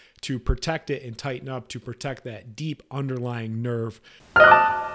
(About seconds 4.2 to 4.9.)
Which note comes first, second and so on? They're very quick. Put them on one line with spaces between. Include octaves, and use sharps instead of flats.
F6 D#5 F#6 D6 A5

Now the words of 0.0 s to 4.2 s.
to protect it and tighten up to protect that deep underlying nerve